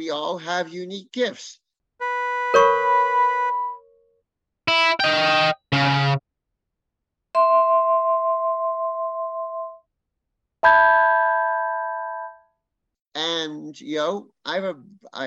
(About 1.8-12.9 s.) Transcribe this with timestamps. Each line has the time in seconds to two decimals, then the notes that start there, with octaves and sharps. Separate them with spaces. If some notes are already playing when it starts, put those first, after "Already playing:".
2.01 B4
2.54 A#4 C#5 B5 C#6
4.68 E4
5.00 D#5 G5
5.72 C#3
7.35 E5 C6
10.63 E5 A5 B5 G6 G#6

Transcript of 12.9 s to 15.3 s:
and you know i have a i